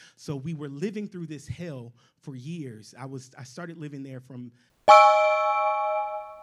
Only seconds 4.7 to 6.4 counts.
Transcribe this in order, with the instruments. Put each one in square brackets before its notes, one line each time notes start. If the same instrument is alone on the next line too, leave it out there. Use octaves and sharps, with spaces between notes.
[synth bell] D#5 G#5 C#6 E6 D7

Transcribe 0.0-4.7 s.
So we were living through this hell for years. I was I started living there from